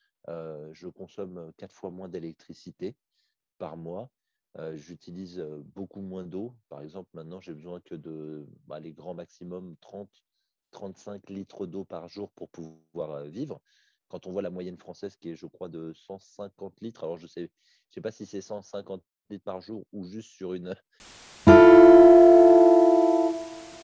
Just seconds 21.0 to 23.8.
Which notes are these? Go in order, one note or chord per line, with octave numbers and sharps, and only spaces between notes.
E4 F4 A4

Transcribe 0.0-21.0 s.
je consomme quatre fois moins d'électricité par mois. J'utilise beaucoup moins d'eau. Par exemple, maintenant, j'ai besoin que de bah, les grands maximum 30 35 litres d'eau par jour pour pouvoir vivre quand on voit la moyenne française qui est, je crois, de 150 litres, alors je ne sais, je sais pas si c'est 150 litres par jour ou juste sur une,